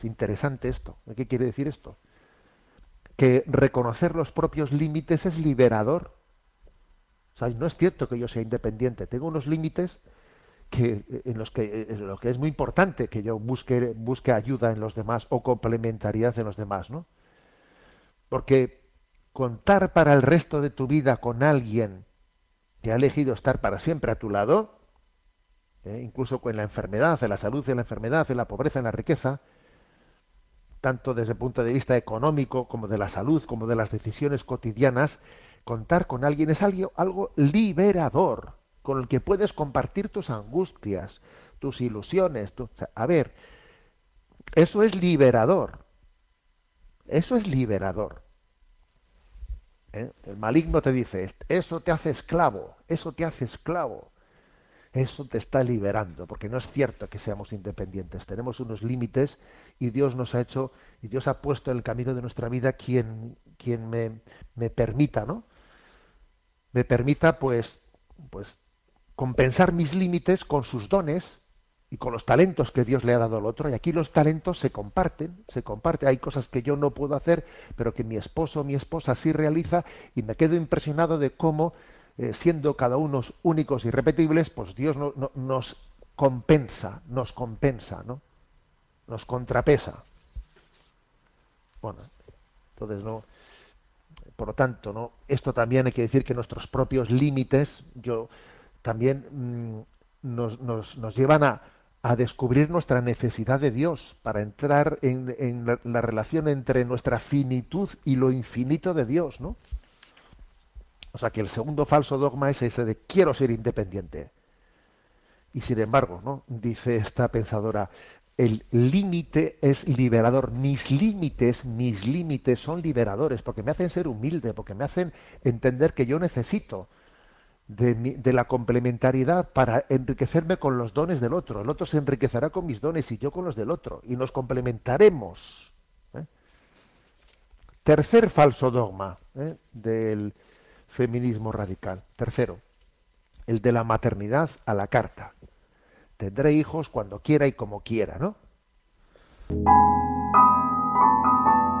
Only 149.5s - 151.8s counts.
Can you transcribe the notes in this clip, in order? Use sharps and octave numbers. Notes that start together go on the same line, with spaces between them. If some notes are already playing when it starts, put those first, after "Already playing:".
Already playing: E1 E2 D#3 G#3
G#5 B5
B5 D#6
B5
A5 C#6
B5 D#6
A5 C#6